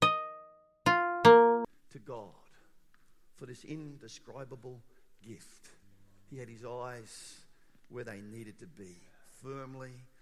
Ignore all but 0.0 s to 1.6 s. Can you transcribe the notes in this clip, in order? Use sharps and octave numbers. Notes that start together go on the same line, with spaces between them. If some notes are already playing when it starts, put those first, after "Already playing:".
D#5
F4
A#3